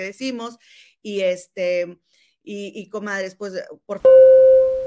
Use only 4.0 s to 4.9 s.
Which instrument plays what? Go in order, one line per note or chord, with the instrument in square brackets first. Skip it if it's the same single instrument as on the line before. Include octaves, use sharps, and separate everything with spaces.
[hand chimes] C5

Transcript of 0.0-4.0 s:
decimos, y este, y, y comadres, pues por